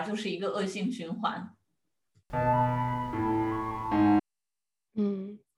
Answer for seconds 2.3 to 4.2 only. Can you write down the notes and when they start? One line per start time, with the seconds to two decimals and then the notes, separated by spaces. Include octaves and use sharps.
2.33 B2 A5
2.53 B5
3.13 A2 A5
3.32 B5
3.52 C#6
3.71 A5
3.91 G#2 G#5